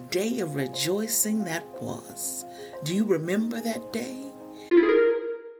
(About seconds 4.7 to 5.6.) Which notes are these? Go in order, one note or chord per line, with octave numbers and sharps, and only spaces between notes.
F4
E4
G#4
A#4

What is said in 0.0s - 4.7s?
day of rejoicing that was. Do you remember that day?